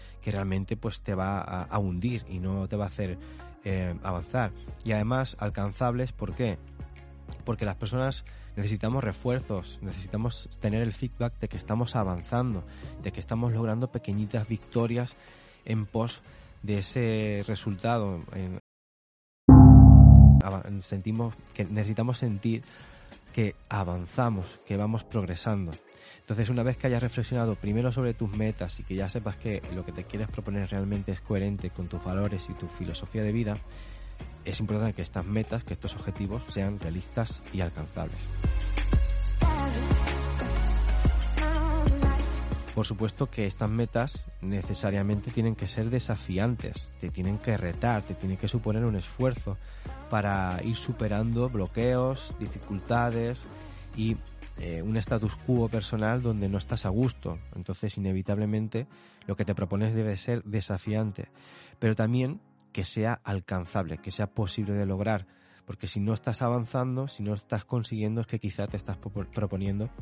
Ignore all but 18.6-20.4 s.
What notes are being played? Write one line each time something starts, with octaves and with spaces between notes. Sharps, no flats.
G#1 C#2 C4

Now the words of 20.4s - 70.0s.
sentimos que necesitamos sentir que avanzamos, que vamos progresando. Entonces, una vez que hayas reflexionado primero sobre tus metas y que ya sepas que lo que te quieres proponer realmente es coherente con tus valores y tu filosofía de vida, es importante que estas metas, que estos objetivos sean realistas y alcanzables. Por supuesto que estas metas necesariamente tienen que ser desafiantes, te tienen que retar, te tienen que suponer un esfuerzo para ir superando bloqueos, dificultades y eh, un status quo personal donde no estás a gusto. Entonces, inevitablemente, lo que te propones debe ser desafiante, pero también que sea alcanzable, que sea posible de lograr porque si no estás avanzando, si no estás consiguiendo, es que quizá te estás proponiendo